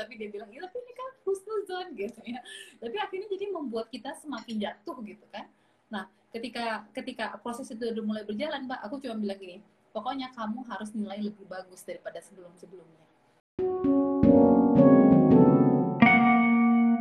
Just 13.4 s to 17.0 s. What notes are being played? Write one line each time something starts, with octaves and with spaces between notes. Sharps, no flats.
F#4
C#4
F#3 A#3 B3 C#4 D4
D3 F#3 G#3 C4 C#5
D#3 F#3
C#3 F3 B3 A4
A#3 F#5